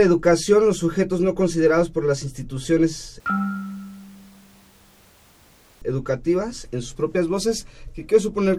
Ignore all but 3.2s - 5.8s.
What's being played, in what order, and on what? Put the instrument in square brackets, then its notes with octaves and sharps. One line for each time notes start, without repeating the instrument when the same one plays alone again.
[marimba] G3 E6 F6